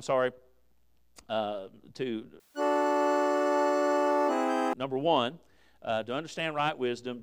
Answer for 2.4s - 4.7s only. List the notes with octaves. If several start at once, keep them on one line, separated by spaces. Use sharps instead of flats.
D4 F#4 A4 F#6
C4 E4 G#4 F#6
G6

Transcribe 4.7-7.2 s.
number one, uh, to understand right wisdom,